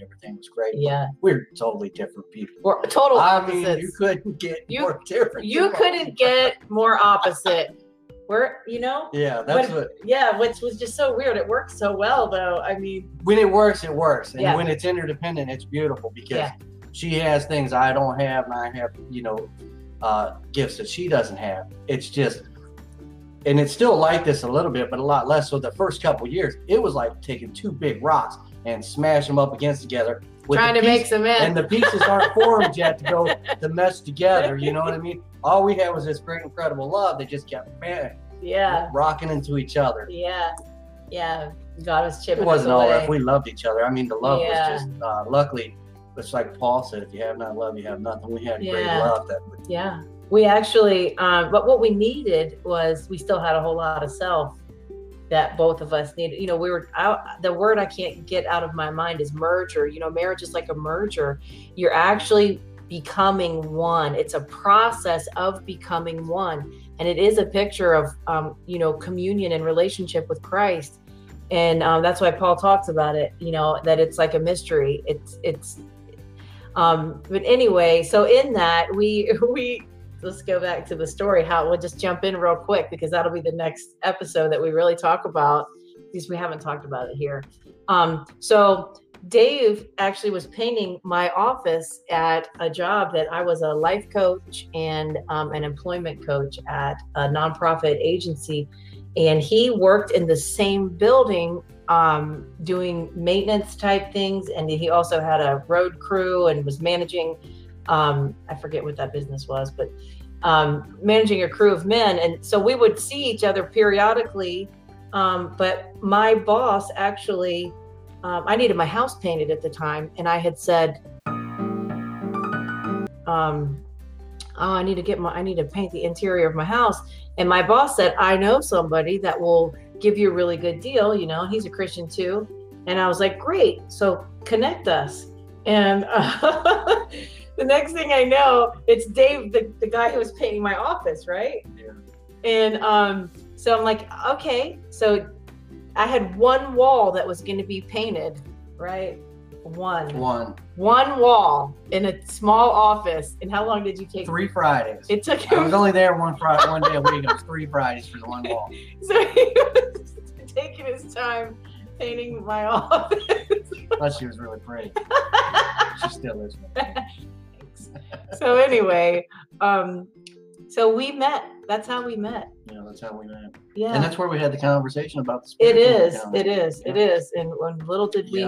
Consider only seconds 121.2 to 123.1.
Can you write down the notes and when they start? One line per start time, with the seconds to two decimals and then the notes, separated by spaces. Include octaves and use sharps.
121.26 A#1 D#6
121.58 A2 G3
121.90 A#1
122.21 A2 G3
122.34 D6
122.44 D#6
122.52 A#1 F#6
122.68 F#6
122.84 A2 G3 D#6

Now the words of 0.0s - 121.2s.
Everything was great. yeah. we're totally different people. We're total I mean, you couldn't get You- more different. you couldn't get more opposite. We're, you know, Yeah, that's What- what. yeah, which was just so weird. It worked so well, though. I mean, When it works, it works, and Yeah. when it's interdependent, it's beautiful because Yeah. she has things I don't have, and I have you know uh, gifts that she doesn't have. It's just. And it's still like this a little bit, but a lot less. So the first couple years, it was like taking two big rocks and smash them up against together. with trying to make piece- some in. and the pieces aren't formed yet to go to mesh together. You know what I mean? All we had was this great, incredible love that just kept man, yeah, rocking into each other. yeah, yeah. God was chipping It wasn't all that. We loved each other. I mean, the love Yeah. was just, uh, luckily, it's like Paul said, if you have not love, you have nothing. We had great love that would yeah, we actually, um, but what we needed was we still had a whole lot of self that both of us needed. You know, we were out, the word I can't get out of my mind is merger. You know, marriage is like a merger. You're actually becoming one. It's a process of becoming one. And it is a picture of, um, you know, communion and relationship with Christ. And um, that's why Paul talks about it, you know, that it's like a mystery. It's, it's, um, but anyway, so in that we, we, let's go back to the story. How we'll just jump in real quick because that'll be the next episode that we really talk about because we haven't talked about it here. Um, so Dave actually was painting my office at a job that I was a life coach and um, an employment coach at a nonprofit agency. And he worked in the same building um, doing maintenance type things. And he also had a road crew and was managing um, I forget what that business was, but um, managing a crew of men. And so we would see each other periodically. Um, but my boss actually, um, I needed my house painted at the time, and I had said,